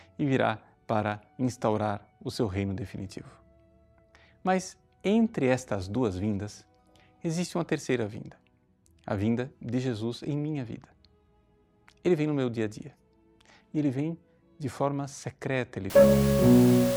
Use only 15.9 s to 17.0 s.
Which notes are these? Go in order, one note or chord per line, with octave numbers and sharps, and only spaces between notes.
C#2 C#5
B2 F#3